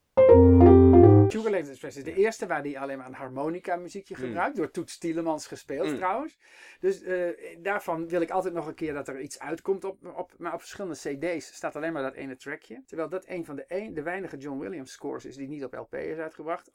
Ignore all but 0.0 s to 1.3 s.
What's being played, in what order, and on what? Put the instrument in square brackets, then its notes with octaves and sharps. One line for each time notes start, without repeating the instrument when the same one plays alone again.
[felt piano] C5
[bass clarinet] F2 [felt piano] A#4
[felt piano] F4
G4
F4
[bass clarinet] G#2 [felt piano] G4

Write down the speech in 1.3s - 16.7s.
Sugarland Express is de eerste waar hij alleen maar een harmonica muziekje Mm. gebruikt. Door Toets Tielemans gespeeld Mm. trouwens. Dus eh, daarvan wil ik altijd nog een keer dat er iets uitkomt. Op, op, maar op verschillende cd's staat alleen maar dat ene trackje. Terwijl dat een van de, een, de weinige John Williams scores is die niet op LP is uitgebracht.